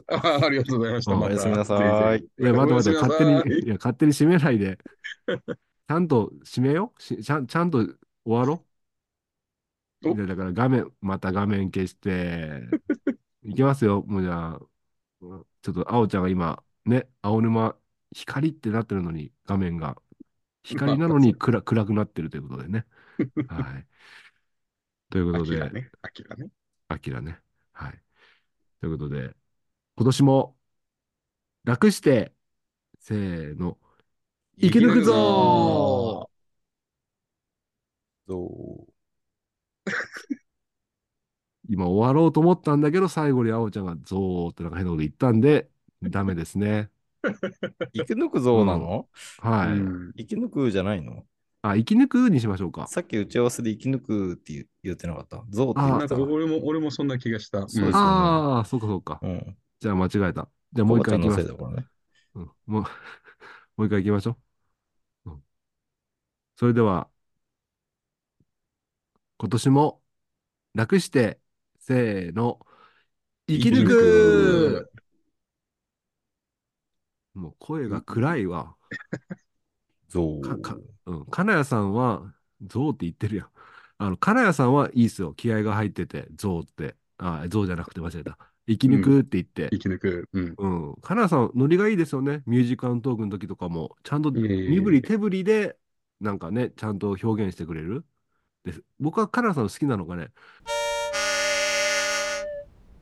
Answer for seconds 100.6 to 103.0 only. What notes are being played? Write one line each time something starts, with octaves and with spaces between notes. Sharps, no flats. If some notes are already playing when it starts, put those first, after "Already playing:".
A#4 D5
G#3 D4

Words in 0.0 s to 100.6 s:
あありがとうございました。おやすみなさい。ぜいや、待って待って、勝手に、いや、勝手に締めないで。ちゃんと締めようしちゃん、ちゃんと終わろう。おいやだから画面、また画面消して、いいきますよ。もうじゃあ、うんちょっと、あおちゃんが今、ね、青沼、光ってなってるのに、画面が。光なのに暗暗くなってるということでね。はい。ということで、アキラね。アキラね。はい。ということで、今年も、楽して、せーの、生き抜くぞそう？今終わろうと思ったんだけど、最後にあおちゃんがゾーってなんか変なこと言ったんで、ダメですね。生き抜くぞなの、はい。うん生き抜くじゃないの？あ、生き抜くにしましょうか。さっき打ち合わせで生き抜くって言う言ってなかった？ゾウって言ってたなんか。俺も、俺もそんな気がした。そうですよねああ、そうかそうか。うん。じゃあ間違えた。じゃあもう一回行きますコバちゃんのせい。だからね。うん、もう、もう一回行きましょう。うん、それでは、今年も楽して、せーの、生き抜くもう声が暗いわ。ゾウ。か、か、うん。金谷さんは、ゾウって言ってるやん。あの、金谷さんはいいっすよ。気合が入ってて、ゾウって。あ、ゾウじゃなくて間違えた。生き抜くって言って。生き抜く。うん。うん。金谷さん、ノリがいいですよね。ミュージックアントークの時とかも、ちゃんと身振り手振りで、なんかね、ちゃんと表現してくれる。です。僕は金谷さんの好きなのがね、